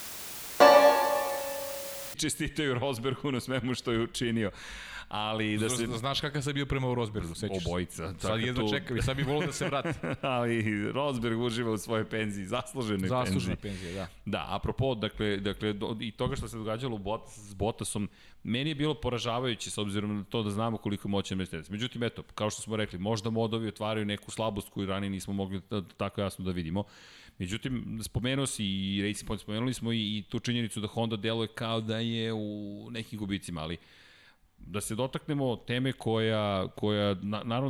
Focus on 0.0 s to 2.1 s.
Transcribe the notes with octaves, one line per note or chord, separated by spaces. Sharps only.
C#4 D5 A5